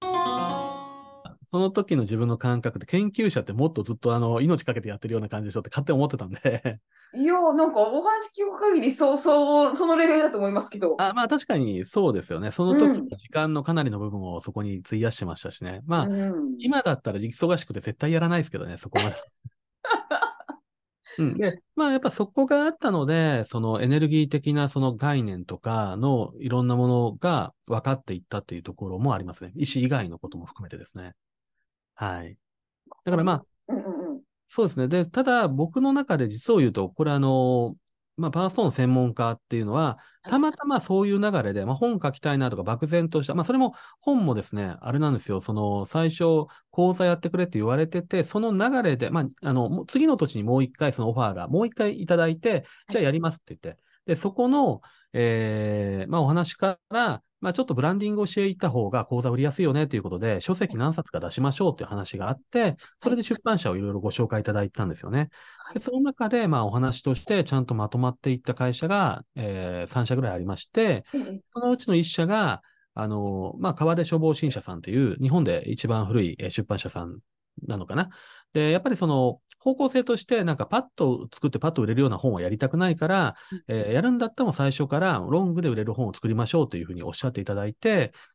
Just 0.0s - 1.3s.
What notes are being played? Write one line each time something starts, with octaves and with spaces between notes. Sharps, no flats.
F#4
F4
B3
F3
C#4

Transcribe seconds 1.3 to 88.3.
その時の自分の感覚で研究者ってもっとずっとあの、命かけてやってるような感じでしょって勝手に思ってたんで。いや、なんかお話聞く限り、そう、そう、そのレベルだと思いますけど。あまあ確かにそうですよね。その時の時間のかなりの部分をそこに費やしてましたしね。まあ、うん今だったら忙しくて絶対やらないですけどね、そこまで。うん、で、まあやっぱそこがあったので、そのエネルギー的なその概念とかのいろんなものが分かっていったっていうところもありますね。意思以外のことも含めてですね。はい。だからまあ、うんうんうん。そうですね。で、ただ僕の中で実を言うと、これあの、まあ、パワーストーン専門家っていうのは、たまたまそういう流れで、まあ、本書きたいなとか漠然とした、まあ、それも本もですね、あれなんですよ。その、最初、講座やってくれって言われてて、その流れで、まあ、あの、次の年にもう一回そのオファーが、もう一回いただいて、じゃあやりますって言って、で、そこの、ええまあ、お話から、まあ、ちょっとブランディングをしていった方が講座売りやすいよねということで、書籍何冊か出しましょうっていう話があって、それで出版社をいろいろご紹介いただいたんですよね。でその中で、まあ、お話としてちゃんとまとまっていった会社が、えー、3社ぐらいありまして、ええそのうちの1社が、あの、まあ、川出消防新社さんという、日本で一番古いえー出版社さんなのかな。で、やっぱりその、方向性として、なんかパッと作ってパッと売れるような本はやりたくないから、えーやるんだったらもう最初からロングで売れる本を作りましょうというふうにおっしゃっていただいて、